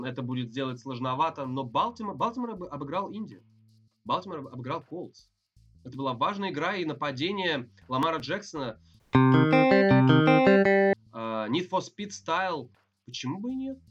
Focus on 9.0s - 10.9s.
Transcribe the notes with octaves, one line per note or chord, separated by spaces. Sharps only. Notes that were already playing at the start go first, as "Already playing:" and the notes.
C3
D#3
C4
G3
C3
D#3
C4
G3
G3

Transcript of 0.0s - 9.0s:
Это будет сделать сложновато, но Балтимор, Балтимор обыграл Индию. Балтимор обыграл Колдс. Это была важная игра и нападение Ламара Джексона,